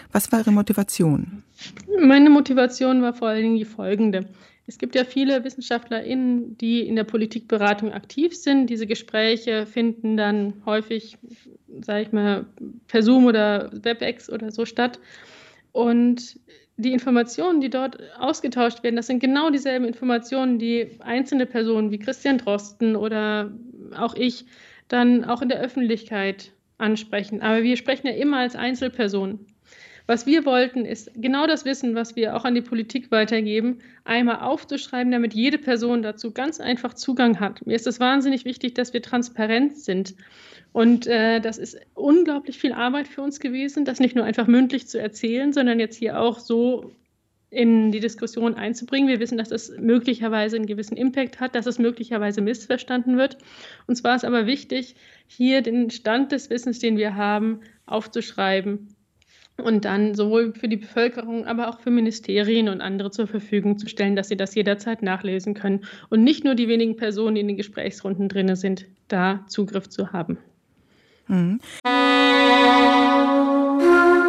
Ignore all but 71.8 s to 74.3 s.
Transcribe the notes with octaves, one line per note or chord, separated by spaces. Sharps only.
B3 C#4
F4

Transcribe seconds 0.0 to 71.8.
Was war Ihre Motivation? Meine Motivation war vor allen Dingen die folgende. Es gibt ja viele WissenschaftlerInnen, die in der Politikberatung aktiv sind. Diese Gespräche finden dann häufig, sage ich mal, per Zoom oder WebEx oder so statt. Und die Informationen, die dort ausgetauscht werden, das sind genau dieselben Informationen, die einzelne Personen wie Christian Drosten oder auch ich dann auch in der Öffentlichkeit ansprechen. Aber wir sprechen ja immer als Einzelpersonen. Was wir wollten, ist genau das Wissen, was wir auch an die Politik weitergeben, einmal aufzuschreiben, damit jede Person dazu ganz einfach Zugang hat. Mir ist es wahnsinnig wichtig, dass wir transparent sind. Und äh, das ist unglaublich viel Arbeit für uns gewesen, das nicht nur einfach mündlich zu erzählen, sondern jetzt hier auch so in die Diskussion einzubringen. Wir wissen, dass das möglicherweise einen gewissen Impact hat, dass es möglicherweise missverstanden wird. Uns war es aber wichtig, hier den Stand des Wissens, den wir haben, aufzuschreiben und dann sowohl für die Bevölkerung, aber auch für Ministerien und andere zur Verfügung zu stellen, dass sie das jederzeit nachlesen können und nicht nur die wenigen Personen, die in den Gesprächsrunden drin sind, da Zugriff zu haben. Mhm.